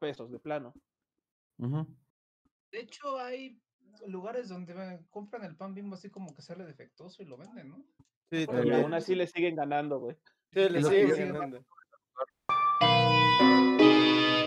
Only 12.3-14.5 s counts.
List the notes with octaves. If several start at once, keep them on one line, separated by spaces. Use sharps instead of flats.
D6
B1 D#3 B4 F5
C4 F#4 D5
D#4 G#4 B4 D#5